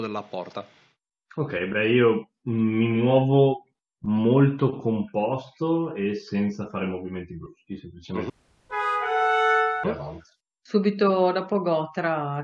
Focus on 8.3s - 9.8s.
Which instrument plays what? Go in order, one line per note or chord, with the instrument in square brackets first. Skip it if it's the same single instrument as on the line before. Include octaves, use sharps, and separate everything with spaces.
[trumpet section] G#4 B4
A4 F#5